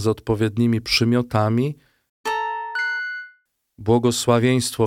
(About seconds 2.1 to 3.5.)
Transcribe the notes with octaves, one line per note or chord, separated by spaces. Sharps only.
A4 A#5
F#6 C7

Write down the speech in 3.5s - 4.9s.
błogosławieństwo